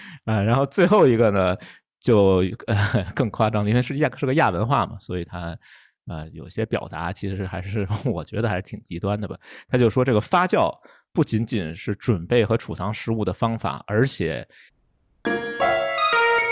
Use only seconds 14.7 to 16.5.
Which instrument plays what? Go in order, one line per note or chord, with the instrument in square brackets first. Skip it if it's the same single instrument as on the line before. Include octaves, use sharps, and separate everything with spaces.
[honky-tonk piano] A#3 G#6
C#5 E5 F5
[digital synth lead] D#6
A#4
C#7